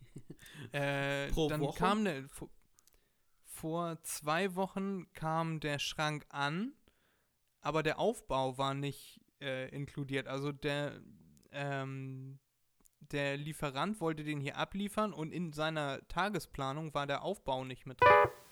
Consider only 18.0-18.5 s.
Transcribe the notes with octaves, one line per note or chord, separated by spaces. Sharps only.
G#4 B4 D5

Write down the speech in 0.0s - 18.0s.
äh, Pro dann Woche? kam der, vor, vor zwei Wochen kam der Schrank an, aber der Aufbau war nicht äh, inkludiert. Also der, ähm, der Lieferant wollte den hier abliefern und in seiner Tagesplanung war der Aufbau nicht mit